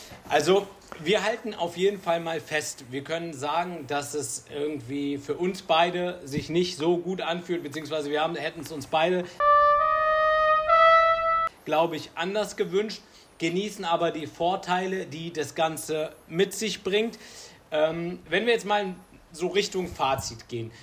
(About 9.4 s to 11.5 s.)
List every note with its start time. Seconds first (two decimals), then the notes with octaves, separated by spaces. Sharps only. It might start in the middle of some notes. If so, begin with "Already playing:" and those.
Already playing: D5
9.81 D#5
10.68 E5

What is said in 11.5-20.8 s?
glaube ich, anders gewünscht, genießen aber die Vorteile, die das Ganze mit sich bringt. Ähm, wenn wir jetzt mal so Richtung Fazit gehen.